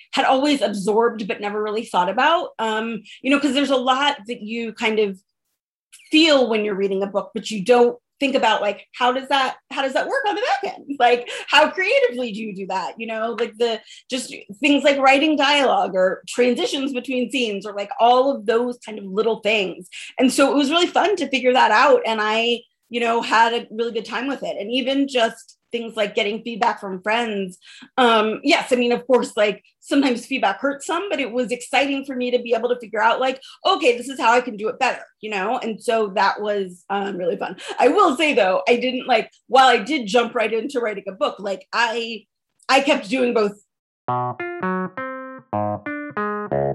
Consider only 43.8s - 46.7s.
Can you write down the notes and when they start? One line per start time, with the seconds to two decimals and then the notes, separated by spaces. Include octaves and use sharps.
44.08 B2
44.40 F4
44.63 F#3
44.97 C4
45.53 G#2
45.86 D4
46.17 G#3
46.52 C#2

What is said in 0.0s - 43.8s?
had always absorbed but never really thought about um you know because there's a lot that you kind of feel when you're reading a book but you don't think about like how does that how does that work on the back end? Like how creatively do you do that? You know like the just things like writing dialogue or transitions between scenes or like all of those kind of little things. And so it was really fun to figure that out. And i you know, had a really good time with it. And even just things like getting feedback from friends. Um, yes, I mean, of course, like sometimes feedback hurts some, but it was exciting for me to be able to figure out, like, okay, this is how I can do it better, you know? And so that was um, really fun. I will say though, I didn't like, while I did jump right into writing a book, like I, I kept doing both